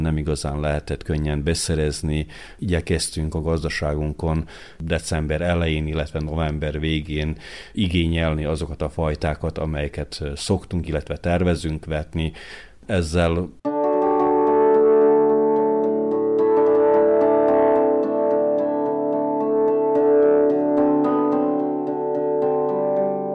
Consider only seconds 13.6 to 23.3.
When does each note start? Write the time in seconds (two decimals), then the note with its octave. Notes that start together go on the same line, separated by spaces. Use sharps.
13.65 D3 D4
13.84 F#4
13.93 F#3
14.02 G4
14.19 D3 F#4
14.47 A3
14.74 A3
15.01 D3
15.29 A3
15.56 F#3
15.84 A2
16.11 A2
16.38 A3 E4
16.57 D4
16.66 E3
16.75 D4
16.94 A3 E4
17.21 E3 D4
17.48 A3 C4
17.76 E3 C4
18.03 A3 D4
18.31 D3
18.58 A3 E4
18.86 D3
19.13 A3
19.40 A3
19.68 A3
19.95 D3
20.22 F#3
20.50 D3
20.77 D3 C4
21.04 D3 B3
21.32 F#3 C4
21.59 F#3
21.87 D3
22.15 D3
22.42 D3 C4
22.69 G3
22.96 G3